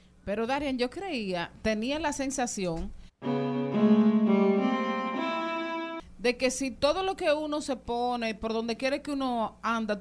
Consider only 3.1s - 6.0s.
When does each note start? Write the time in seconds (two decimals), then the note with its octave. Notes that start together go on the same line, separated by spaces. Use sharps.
3.22 C#3 B3
3.71 G#3 A3
4.26 G3
4.60 A#3 C4
5.17 E4